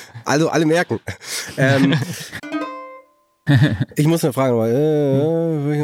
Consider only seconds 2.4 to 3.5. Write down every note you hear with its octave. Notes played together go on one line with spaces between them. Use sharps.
D4
D#4
C5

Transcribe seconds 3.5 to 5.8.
ich muss mir fragen, aber, äh, dass